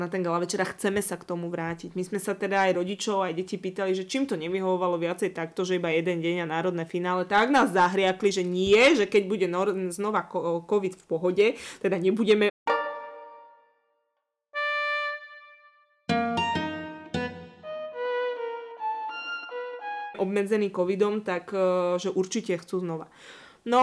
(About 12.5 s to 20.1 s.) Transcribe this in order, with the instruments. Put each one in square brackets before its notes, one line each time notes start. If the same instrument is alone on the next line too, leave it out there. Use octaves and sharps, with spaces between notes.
[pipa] A#4 D5
[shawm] D5
[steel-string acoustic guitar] A#3
A#5
D#4
B3
[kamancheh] D#5
B4
A#4
A5
F6
B4
G#5